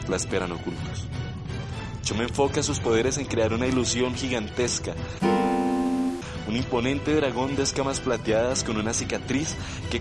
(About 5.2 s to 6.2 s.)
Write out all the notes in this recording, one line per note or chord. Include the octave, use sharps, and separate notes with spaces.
G3 B3 C4 F4 A4 A#4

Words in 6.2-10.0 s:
Un imponente dragón de escamas plateadas con una cicatriz que